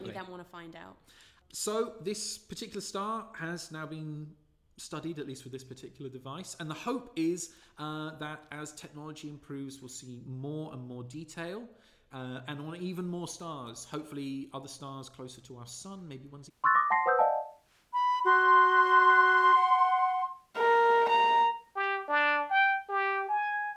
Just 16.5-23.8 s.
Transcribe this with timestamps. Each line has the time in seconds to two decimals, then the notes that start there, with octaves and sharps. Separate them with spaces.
16.64 C6 C#6 E6 F#6 A6
16.75 D6 D#6 A#6
16.90 F#5 A5 C6 A#6 C7
17.06 B4 C5 F#5 D#6 E6 G6
17.19 D5 D#5 F5 F#5 G#5 A5
17.93 B5
18.25 F#4 C6
19.55 F#5
20.57 A#4
21.09 A#5
21.76 G4
22.08 D4
22.50 G5
22.89 G4
23.29 G#5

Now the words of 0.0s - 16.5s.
that we then want to find out. So this particular star has now been studied, at least with this particular device. And the hope is uh, that as technology improves, we'll see more and more detail. Uh, and on even more stars, hopefully other stars closer to our sun, maybe ones